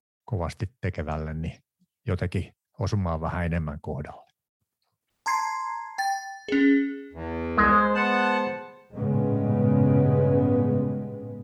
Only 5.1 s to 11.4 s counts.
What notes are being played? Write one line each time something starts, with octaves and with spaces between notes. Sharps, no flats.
A5 A#5 C6 G#6 C7
G5 A6
C#4 G#4
E2
C2 G#3
C5
B3 C5 F#5 A5
A1 G2 A#2 C#3 G#3 B3